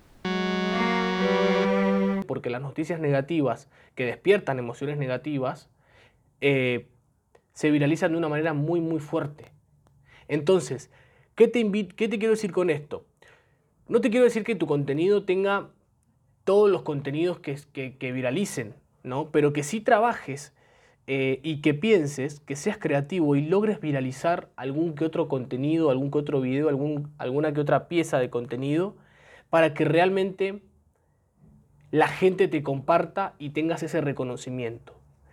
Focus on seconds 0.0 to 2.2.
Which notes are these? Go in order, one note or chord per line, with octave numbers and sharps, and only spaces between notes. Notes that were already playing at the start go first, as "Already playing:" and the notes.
F#3 G#3
A#3
G3 B4